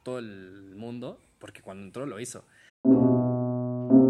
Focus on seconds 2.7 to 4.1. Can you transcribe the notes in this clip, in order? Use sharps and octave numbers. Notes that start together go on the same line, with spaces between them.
C3
B2
C3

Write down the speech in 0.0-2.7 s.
todo el mundo porque cuando entró lo hizo.